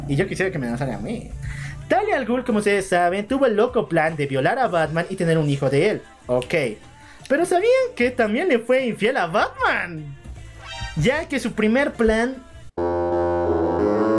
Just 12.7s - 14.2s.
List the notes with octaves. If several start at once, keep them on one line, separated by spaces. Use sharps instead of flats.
F2
F2
E2
F2
G#2
A2